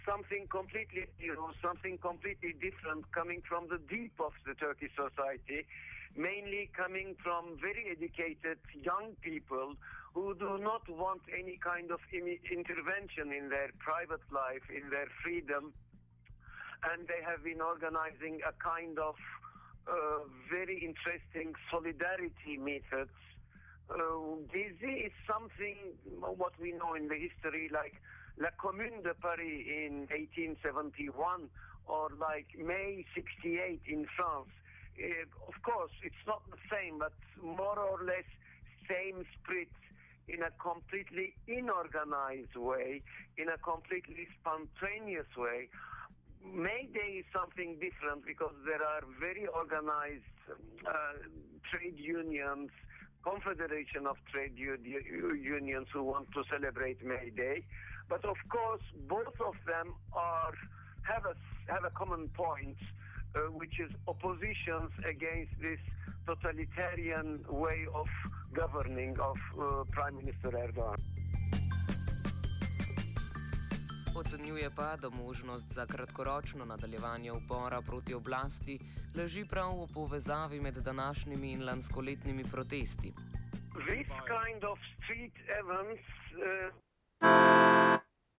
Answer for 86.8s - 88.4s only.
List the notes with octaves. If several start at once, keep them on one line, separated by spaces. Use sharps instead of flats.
C3 F3 A3 E4